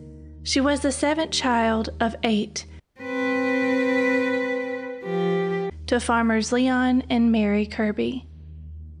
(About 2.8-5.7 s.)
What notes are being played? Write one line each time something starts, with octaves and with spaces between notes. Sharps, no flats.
C4 B4
F3 G4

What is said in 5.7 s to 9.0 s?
to farmers Leon and Mary Kirby.